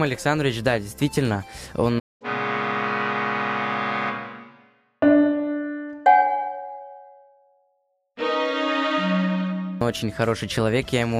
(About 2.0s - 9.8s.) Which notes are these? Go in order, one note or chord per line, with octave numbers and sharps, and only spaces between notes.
A#2 C#3 G#3 B3
D4
C#5 F#5 G#5
C#4 D#4 A#4 B4 D#5
F#3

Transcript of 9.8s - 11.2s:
очень хороший человек, я ему